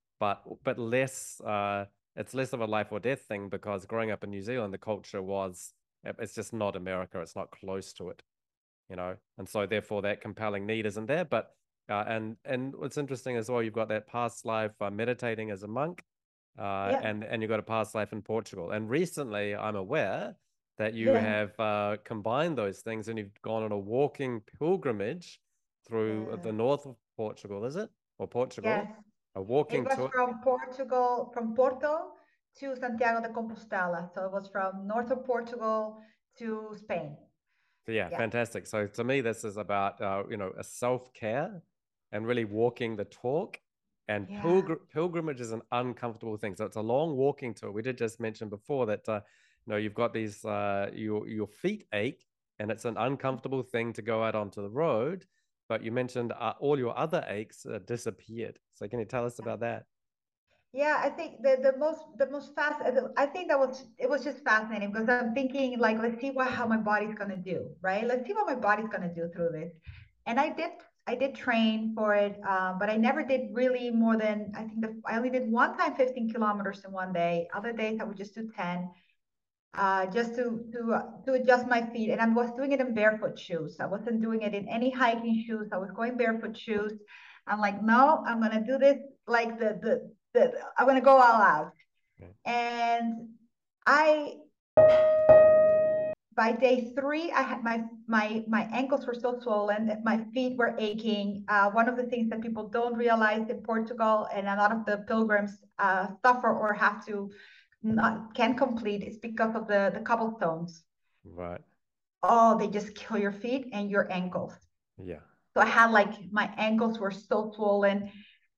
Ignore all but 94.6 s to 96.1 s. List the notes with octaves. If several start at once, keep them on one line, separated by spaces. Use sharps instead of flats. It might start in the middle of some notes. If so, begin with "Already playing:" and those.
D#5
D#5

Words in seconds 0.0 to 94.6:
But but less, uh, it's less of a life or death thing because growing up in New Zealand, the culture was it's just not America. It's not close to it, you know, and so therefore that compelling need isn't there. But uh, and and what's interesting as well, you've got that past life uh, meditating as a monk, uh, yeah. and and you've got a past life in Portugal. And recently, I'm aware that you yeah. have uh, combined those things, and you've gone on a walking pilgrimage through yeah. the north of Portugal. Is it or Portugal? Yes. A walking it was tour? from Portugal, from Porto to Santiago de Compostela. So it was from north of Portugal to Spain. Yeah, yeah, fantastic. So to me, this is about uh, you know a self care and really walking the talk. And yeah. pilgr- pilgrimage is an uncomfortable thing. So it's a long walking tour. We did just mention before that uh, you know you've got these uh, your your feet ache and it's an uncomfortable thing to go out onto the road. But you mentioned uh, all your other aches uh, disappeared. So can you tell us about that? Yeah, I think the the most the most fast. I think that was it was just fascinating because I'm thinking like, let's see what how my body's gonna do, right? Let's see what my body's gonna do through this. And I did I did train for it, uh, but I never did really more than I think the, I only did one time 15 kilometers in one day. Other days I would just do 10, uh, just to to uh, to adjust my feet. And I was doing it in barefoot shoes. I wasn't doing it in any hiking shoes. I was going barefoot shoes. I'm like, no, I'm gonna do this like the the that I'm going to go all out. Okay. And I,